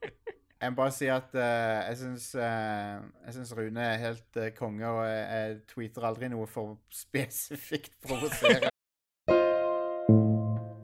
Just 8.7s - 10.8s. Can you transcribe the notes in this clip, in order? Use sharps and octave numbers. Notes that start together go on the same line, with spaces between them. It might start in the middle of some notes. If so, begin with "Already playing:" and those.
F4 C5 D#5
A2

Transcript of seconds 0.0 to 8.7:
jeg må bare si at uh, jeg syns uh, Jeg syns Rune er helt uh, konge, og jeg, jeg tweeter aldri noe for spesifikt provosere.